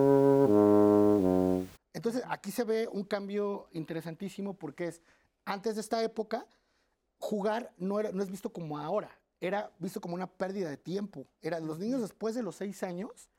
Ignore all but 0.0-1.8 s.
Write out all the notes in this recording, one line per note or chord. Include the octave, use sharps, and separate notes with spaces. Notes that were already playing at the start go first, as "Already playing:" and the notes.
Already playing: C#3
G#2
F#2